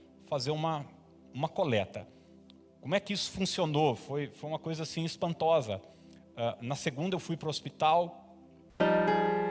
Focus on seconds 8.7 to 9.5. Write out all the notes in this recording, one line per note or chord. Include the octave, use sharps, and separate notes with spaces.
F3 G3 D#4
G#4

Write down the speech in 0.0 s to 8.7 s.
fazer uma, uma coleta. Como é que isso funcionou? Foi, foi uma coisa assim espantosa. Uh, na segunda eu fui para o hospital,